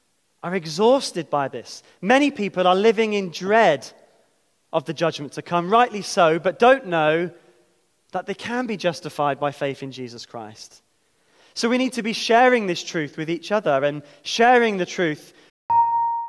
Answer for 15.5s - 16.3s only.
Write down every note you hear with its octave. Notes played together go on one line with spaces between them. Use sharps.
A#5